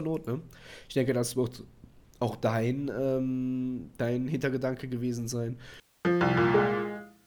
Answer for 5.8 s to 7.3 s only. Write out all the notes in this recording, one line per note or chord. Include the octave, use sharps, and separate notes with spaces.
F3
C2
A#2
G#3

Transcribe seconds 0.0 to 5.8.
Not. Ne? Ich denke, das wird auch dein, ähm, dein Hintergedanke gewesen sein.